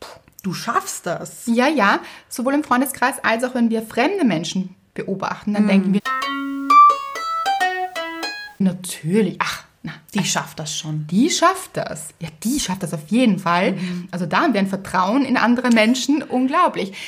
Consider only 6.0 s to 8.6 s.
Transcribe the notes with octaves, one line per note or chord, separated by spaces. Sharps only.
C4
C#4
D6
C#5
E5
G5
F#4
E4
G#5